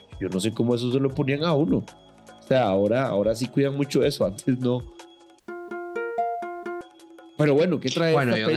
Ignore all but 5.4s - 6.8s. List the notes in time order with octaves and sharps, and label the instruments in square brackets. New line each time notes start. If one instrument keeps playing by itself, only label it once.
[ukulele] F4
F4
A#4
F5
F4
F4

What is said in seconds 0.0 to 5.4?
yo no sé cómo eso se lo ponían a uno. O sea, ahora, ahora sí cuidan mucho eso, antes no.